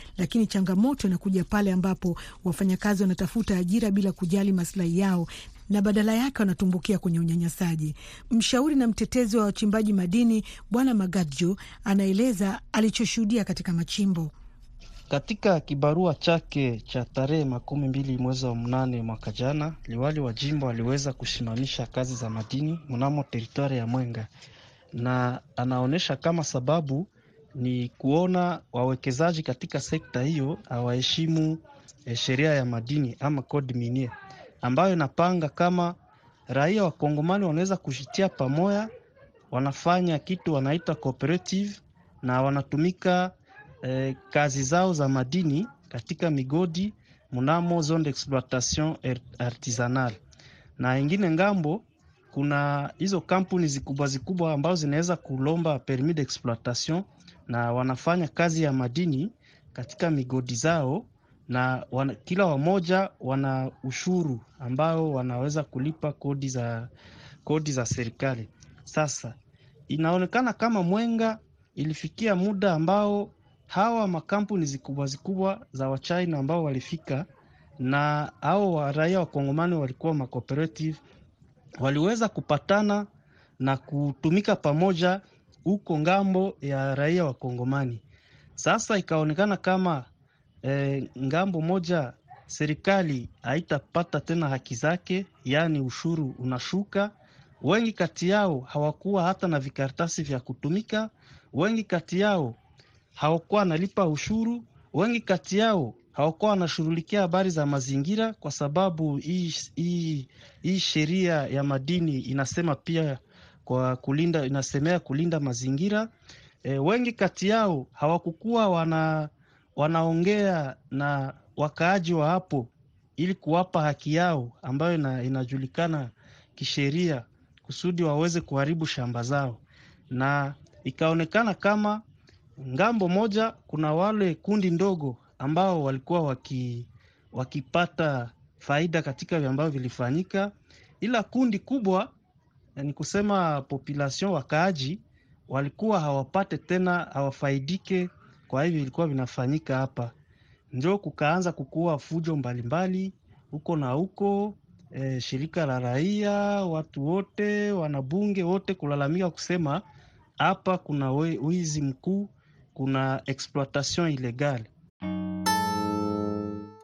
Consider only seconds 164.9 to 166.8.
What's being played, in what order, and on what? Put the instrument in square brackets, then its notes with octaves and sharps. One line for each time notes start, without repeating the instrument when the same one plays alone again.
[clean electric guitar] F#2 D#4
[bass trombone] G#2 [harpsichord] A4